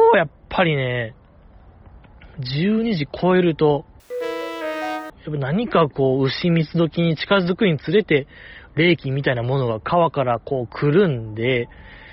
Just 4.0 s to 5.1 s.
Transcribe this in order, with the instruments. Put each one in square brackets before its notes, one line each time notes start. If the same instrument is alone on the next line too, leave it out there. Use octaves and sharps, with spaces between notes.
[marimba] B4
[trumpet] E4 [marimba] A#4
[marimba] C#5
[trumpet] D#4 [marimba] D#5
[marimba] F#5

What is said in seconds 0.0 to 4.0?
うやっぱりね、12時超えると、